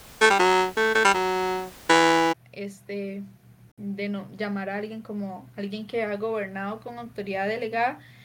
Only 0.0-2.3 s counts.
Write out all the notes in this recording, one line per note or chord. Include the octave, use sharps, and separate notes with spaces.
A3
G3
F#3
A3
A3
G3
F#3
E3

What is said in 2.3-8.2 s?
este de no, llamar a alguien como alguien que ha gobernado con autoridad delegada,